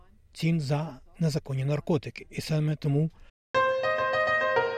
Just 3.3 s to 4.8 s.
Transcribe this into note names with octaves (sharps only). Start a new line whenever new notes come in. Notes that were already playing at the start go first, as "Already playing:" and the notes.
C5
D#5
C5
D#5
D#5
C5
A#4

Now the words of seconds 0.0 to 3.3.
цін за незаконні наркотики, і саме тому